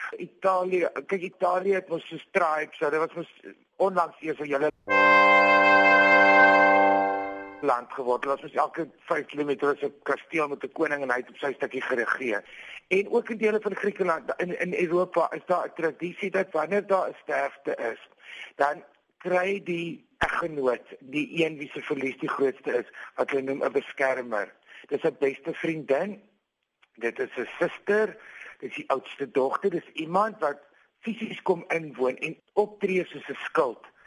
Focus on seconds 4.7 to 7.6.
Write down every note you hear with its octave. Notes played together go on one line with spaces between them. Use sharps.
G2 C5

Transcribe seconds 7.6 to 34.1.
land geword. Dit was mos elke 5 km 'n kasteel met 'n koning en hy het op sy stukkie geregeer. En ook in dele van Griekeland in in Europa is daar 'n tradisie dat wanneer daar 'n sterfte is, dan kry die eggenoot, die een wie se verlies die grootste is, wat hulle noem 'n beskermer. Dis 'n beste vriendin. Dit is 'n suster, dis die oudste dogter, dis iemand wat fisies kom inwoon en optree soos 'n skild